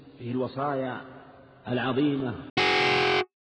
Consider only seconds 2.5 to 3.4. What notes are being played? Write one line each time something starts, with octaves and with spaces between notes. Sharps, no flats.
F#4 G#4